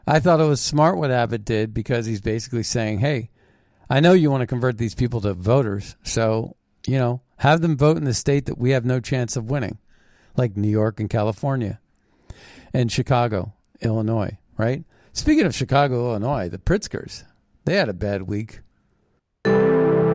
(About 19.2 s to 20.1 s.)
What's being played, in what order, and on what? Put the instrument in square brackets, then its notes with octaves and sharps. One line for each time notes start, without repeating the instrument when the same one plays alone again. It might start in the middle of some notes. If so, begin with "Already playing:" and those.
[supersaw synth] C3 E3 G3 [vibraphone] A4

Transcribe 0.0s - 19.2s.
I thought it was smart what Abbott did because he's basically saying, hey, I know you want to convert these people to voters, so, you know, have them vote in the state that we have no chance of winning, like New York and California and Chicago, Illinois, right? Speaking of Chicago, Illinois, the Pritzkers, they had a bad week.